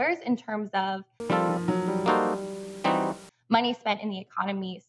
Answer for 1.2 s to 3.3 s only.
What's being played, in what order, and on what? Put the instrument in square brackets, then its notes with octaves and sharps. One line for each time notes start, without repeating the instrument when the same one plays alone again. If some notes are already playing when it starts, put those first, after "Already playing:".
Already playing: [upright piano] A#3
[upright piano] F3 [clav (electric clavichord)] G3 C4 F4 A4
[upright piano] F3
F#3
G3
[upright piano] G3 [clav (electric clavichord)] A#3 D#4 F#4 A4 C5
[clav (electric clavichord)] E3 G3 C4 D#4 F#4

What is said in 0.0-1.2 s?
in terms of